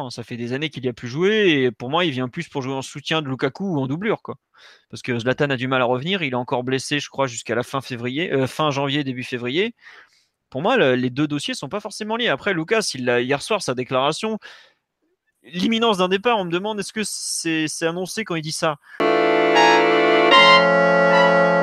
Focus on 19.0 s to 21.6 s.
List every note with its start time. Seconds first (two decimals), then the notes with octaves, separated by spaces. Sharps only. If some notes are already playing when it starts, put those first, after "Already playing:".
Already playing: E3 A3 D4 F4
19.53 G#5 A#5
20.32 F3 A3 C#4 A#5 C6
21.11 A5 B5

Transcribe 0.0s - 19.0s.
hein. Ça fait des années qu'il y a plus joué et pour moi, il vient plus pour jouer en soutien de Lukaku ou en doublure, quoi. Parce que Zlatan a du mal à revenir. Il est encore blessé, je crois, jusqu'à la fin février, euh, fin janvier, début février. Pour moi, le- les deux dossiers sont pas forcément liés. Après, Lucas, il a, hier soir, sa déclaration, l'imminence d'un départ, on me demande est-ce que c'est c'est annoncé quand il dit ça?